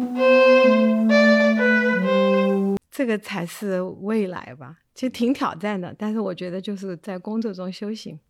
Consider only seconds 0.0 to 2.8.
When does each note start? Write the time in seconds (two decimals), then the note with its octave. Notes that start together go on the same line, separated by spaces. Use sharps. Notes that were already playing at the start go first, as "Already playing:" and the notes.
Already playing: B3
0.17 C5
0.64 A3
1.11 D5
1.58 B4
1.94 F#3
2.04 G3 C5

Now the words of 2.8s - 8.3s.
这个才是未来吧。其实挺挑战的，但是我觉得就是在工作中修行。